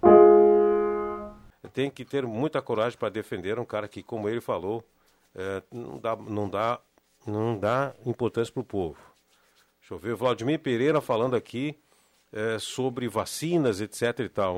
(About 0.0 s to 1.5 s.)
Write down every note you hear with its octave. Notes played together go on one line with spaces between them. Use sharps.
G#3 F4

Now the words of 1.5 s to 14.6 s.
tem que ter muita coragem para defender um cara que, como ele falou, é, não, dá, não, dá, não dá importância para o povo. Deixa eu ver, Vladimir Pereira falando aqui é, sobre vacinas, etc e tal.